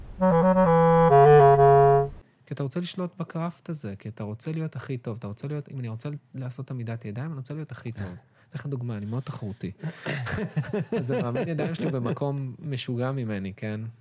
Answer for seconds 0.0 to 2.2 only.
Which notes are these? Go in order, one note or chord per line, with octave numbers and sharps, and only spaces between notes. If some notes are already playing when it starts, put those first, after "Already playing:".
F#3
E3
F#3
F#3
E3
C#3
D3
C#3
C#3